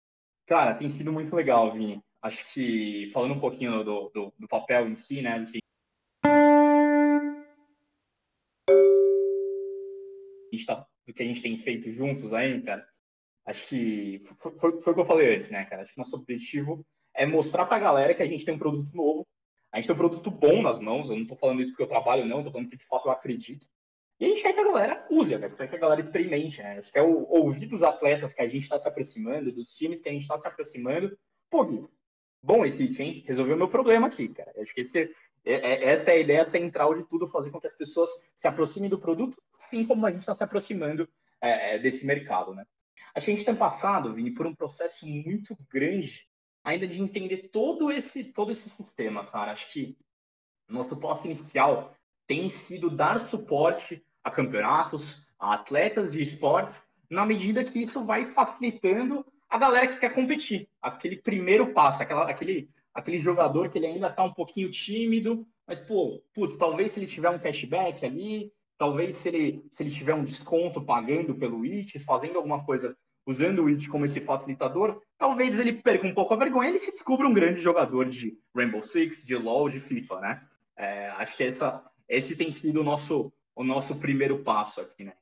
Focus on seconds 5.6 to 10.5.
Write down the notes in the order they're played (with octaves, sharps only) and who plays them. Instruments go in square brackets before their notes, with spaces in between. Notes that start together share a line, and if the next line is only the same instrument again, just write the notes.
[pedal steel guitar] D4
[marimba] G4 C#5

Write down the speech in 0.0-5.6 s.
Cara, tem sido muito legal, Vini. Acho que, falando um pouquinho do, do, do papel em si, né, do que, a